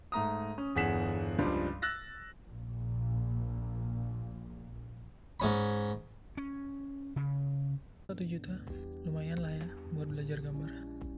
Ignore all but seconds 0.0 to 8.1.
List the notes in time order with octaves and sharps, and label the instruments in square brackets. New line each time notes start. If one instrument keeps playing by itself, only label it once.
[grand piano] G#2 A3 A#5 D#6
C#4
G1 E2 G#4 F#5 B6 E7
C#2 G2 F3 G3 G#3
E6 F#6 A6 A#6
[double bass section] A#1 A#2
[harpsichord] G#2 C#4 B5
[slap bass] C#4
C#3